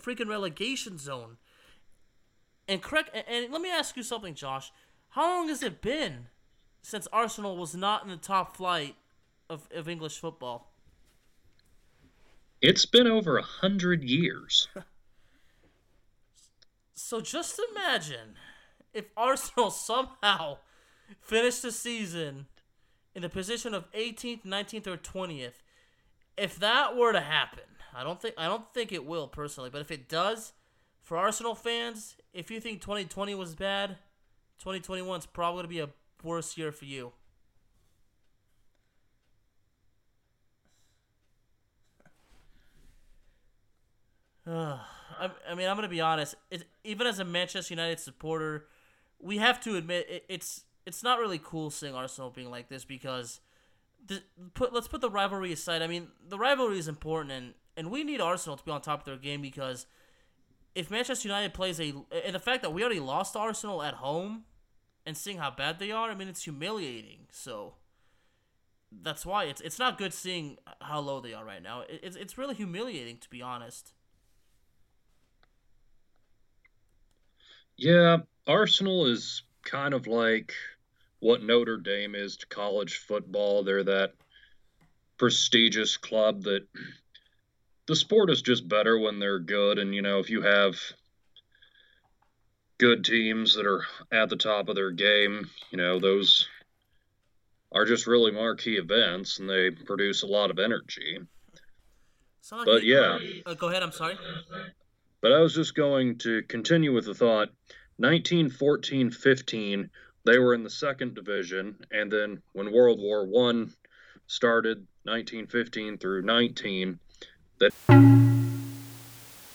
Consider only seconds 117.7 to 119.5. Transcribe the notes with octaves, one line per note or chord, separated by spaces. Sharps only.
A#2 C#4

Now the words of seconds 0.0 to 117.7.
freaking relegation zone. And correct, and, and let me ask you something, Josh. How long has it been since Arsenal was not in the top flight of, of English football. It's been over a hundred years. so just imagine if Arsenal somehow finished the season in the position of 18th, 19th, or 20th. If that were to happen, I don't think I don't think it will personally, but if it does, for Arsenal fans, if you think 2020 was bad, 2021 is probably going to be a worse year for you. I, I mean, I'm going to be honest. It, even as a Manchester United supporter, we have to admit it, it's it's not really cool seeing Arsenal being like this because the, put let's put the rivalry aside. I mean, the rivalry is important, and and we need Arsenal to be on top of their game because if Manchester United plays a and the fact that we already lost Arsenal at home and seeing how bad they are, I mean, it's humiliating. So that's why it's it's not good seeing how low they are right now. It's it's really humiliating to be honest. Yeah, Arsenal is kind of like what Notre Dame is to college football. They're that prestigious club that the sport is just better when they're good. And, you know, if you have good teams that are at the top of their game, you know, those are just really marquee events and they produce a lot of energy. Like but yeah. Uh, go ahead, I'm sorry. But I was just going to continue with the thought 1914 15, they were in the second division. And then when World War One started, 1915 through 19, they